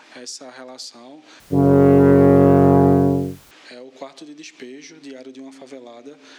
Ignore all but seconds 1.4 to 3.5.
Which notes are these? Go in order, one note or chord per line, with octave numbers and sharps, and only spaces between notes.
F#2 C#3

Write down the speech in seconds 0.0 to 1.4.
essa relação